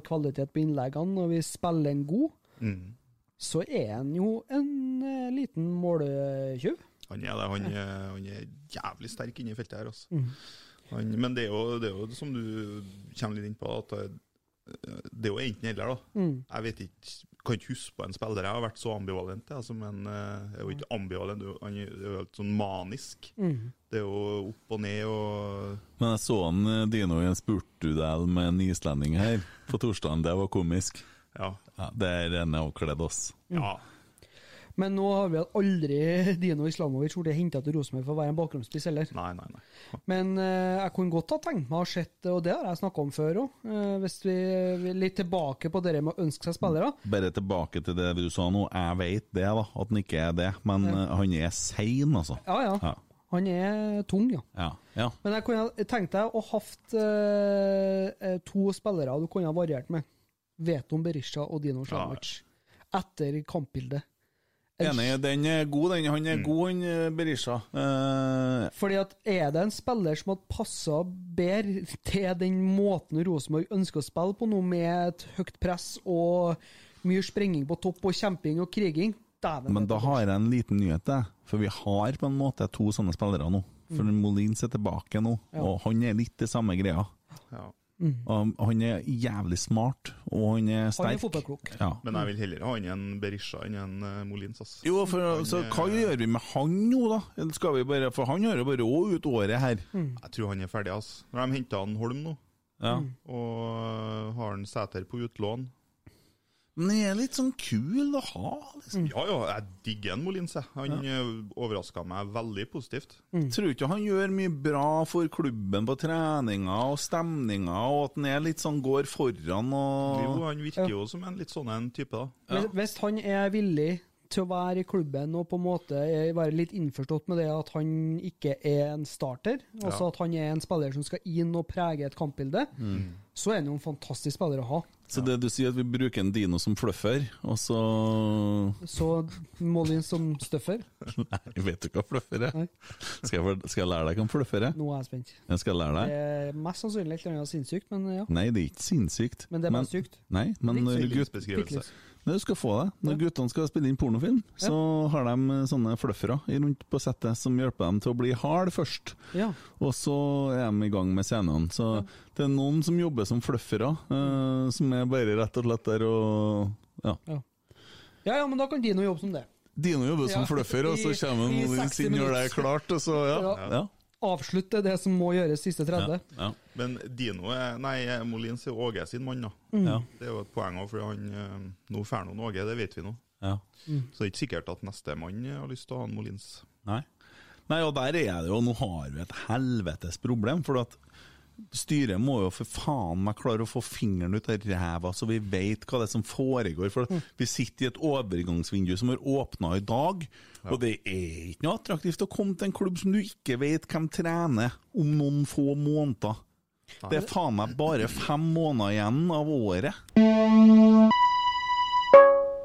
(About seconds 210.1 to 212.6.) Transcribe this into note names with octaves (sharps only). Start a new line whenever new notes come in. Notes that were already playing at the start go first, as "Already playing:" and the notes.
A3
B5
C#5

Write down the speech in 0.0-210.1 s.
kvalitet på innleggene og vi spiller en god, Mm. så er han jo en eh, liten måltyv. Han er det. Han er, han er jævlig sterk inne i feltet her, altså. Mm. Han, men det er, jo, det er jo som du kommer litt inn på, at det, det er jo enten eller, da. Mm. Jeg vet ikke, kan ikke huske på en spiller jeg har vært så ambivalent til. Altså, men eh, jeg er jo ikke ambivalent, han er jo helt sånn manisk. Mm. Det er jo opp og ned og Men jeg så han eh, Dino i en spurtduell med en islending her på torsdagen. Det var komisk. Ja. det er rene avkledd, ass. Ja. Men nå har vi aldri Dino Islamovic blitt henta til Rosenborg for å være en bakgrunnsspiss heller. Nei, nei, nei. Men uh, jeg kunne godt ha tenkt meg å ha sett, og det har jeg snakka om før òg, hvis vi vil litt tilbake på det med å ønske seg spillere. Bare tilbake til det du sa nå. Jeg vet det, da, at han ikke er det. Men Ja. eh, han er sein, altså. Ja, ja. Ja. Han er tung, ja. Ja. ja. Men jeg kunne tenkt deg å hatt eh, eh, to spillere du kunne ha variert med. Veton Berisha og Dino Slamovic. Etter kampbildet. Enig, den er god, den. Han er god, han eh, Berisha. Eh, Fordi at er det en spiller som hadde passa bedre til den måten Rosenborg ønsker å spille på nå, med et høyt press og mye sprenging på topp og kjemping og kriging, dæven men da har jeg en liten nyhet, jeg. For vi har på en måte to sånne spillere nå. For Mm. Molins er tilbake nå, Ja. og han er litt det samme greia. Ja. Mm. Og han er jævlig smart, og han er sterk. Han er fotballklok. Ja. Men jeg vil heller ha han enn Berisha enn en eh, Molins. ass. Jo, for altså, er- hva gjør vi med han nå, da? Skal vi bare, for han har jo bare òg ut året her. Jeg tror han er ferdig. ass. Når de henta han Holm nå, Ja. og øh, har han Sæter på utlån Men det er litt sånn kul å ha, liksom. Ja ja, jeg digger en Molins. Han ja. overraska meg veldig positivt. Tror ikke han gjør mye bra for klubben på treninga og stemninga, og at han er litt sånn går foran og Jo, han virker jo som en litt sånn en type, da. Ja. hvis han er villig til å være i klubben og på en måte være litt innforstått med det at han ikke er en starter, altså Ja. at han er en spiller som skal inn og prege et kampbilde, så er han jo en fantastisk spiller å ha. Så det du sier at vi bruker en dino som fluffer, og så Så Molin som støffer. Nei, vet du hva fluffer er? Skal jeg, skal jeg lære deg hva fluffer er? Nå er jeg spent. Jeg skal lære Det deg. er mest sannsynlig et eller annet sinnssykt, men ja. Nei, det er ikke sinnssykt. Men det er bare sykt. Nei, men når Nei, du skal få det. Når guttene skal spille inn pornofilm, så har de eh, sånne fluffere rundt på settet som hjelper dem til å bli hard først. Ja. Og så er de i gang med scenene. Så det er noen som jobber som fluffere, uh, som er bare rett og slett der og Ja. Ja. ja, ja, men da kan Dino jobbe som det. Dino jobber som Ja, fluffer, og så kommer han Molins 60 inn og gjør det er klart, og så Ja. Ja. ja. avslutte det som må gjøres siste 30. Ja. Men Dino er Nei, Molins er Åge sin mann, da. Mm. Ja. Det er jo et poeng òg, for han eh, Nå får han Åge, det vet vi nå. Ja. Så det er ikke sikkert at neste mann har lyst til å ha en Molins. Nei. Nei, og der er det jo Nå har vi et helvetes problem, for at styret må jo for faen meg klare å få fingeren ut av ræva, så vi vet hva det er som foregår. For vi sitter i et overgangsvindu som har åpna i dag, og det er ikke noe attraktivt å komme til en klubb som du ikke vet hvem trener om noen få måneder. Det er faen meg bare fem måneder igjen av året.